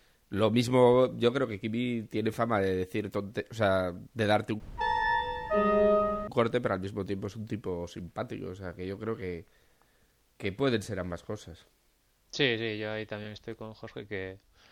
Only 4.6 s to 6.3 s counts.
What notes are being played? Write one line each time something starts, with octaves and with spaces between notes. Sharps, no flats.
B4 A5 A#5
G3 G#3 D#5